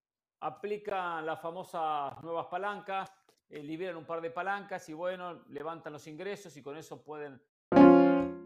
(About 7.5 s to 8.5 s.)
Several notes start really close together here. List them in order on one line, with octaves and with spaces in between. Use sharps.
F3 C#4 F4